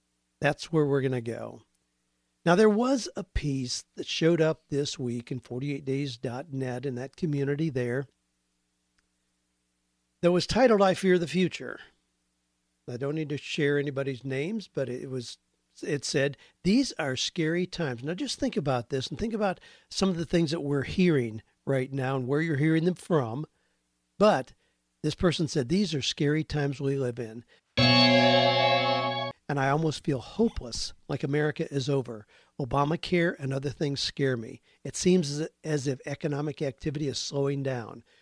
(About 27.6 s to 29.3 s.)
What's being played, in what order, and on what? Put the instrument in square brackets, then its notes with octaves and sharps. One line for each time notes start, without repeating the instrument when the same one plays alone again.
[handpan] B2 [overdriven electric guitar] C4 [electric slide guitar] C#5 [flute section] E5 F5 G#5